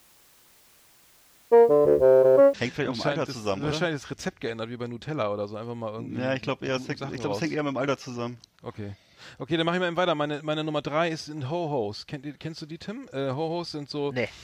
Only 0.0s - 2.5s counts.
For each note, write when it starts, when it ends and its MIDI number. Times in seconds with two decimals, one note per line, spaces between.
1.52 1.63 58
1.69 1.85 50
1.86 1.95 38
2.00 2.21 48
2.24 2.34 48
2.37 2.47 61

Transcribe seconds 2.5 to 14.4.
Hängt vielleicht auch mit dem Alter das- zusammen, oder? Wahrscheinlich das Rezept geändert, wie bei Nutella oder so. Einfach mal irgendwie. Ja, ich glaube eher, es hängt, ich glaube, es hängt eher mit dem Alter zusammen. Okay. Okay, dann mache ich mal eben weiter. Meine, meine Nummer drei ist in Ho-Hos. Kennt, kennst du die, Tim? Äh, Ho-Hos sind so, Nee.